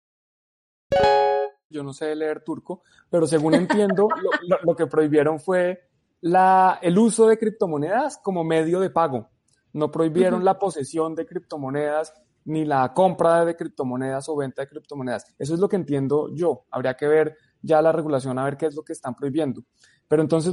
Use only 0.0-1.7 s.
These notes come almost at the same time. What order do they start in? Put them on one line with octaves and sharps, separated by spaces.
C#5 F#5 G#4 G#5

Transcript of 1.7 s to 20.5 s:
yo no sé leer turco, pero según entiendo, lo, lo, lo, que prohibieron fue la, el uso de criptomonedas como medio de pago. No prohibieron uh -huh. la posesión de criptomonedas ni la compra de criptomonedas o venta de criptomonedas. Eso es lo que entiendo yo. Habría que ver ya la regulación a ver qué es lo que están prohibiendo. Pero entonces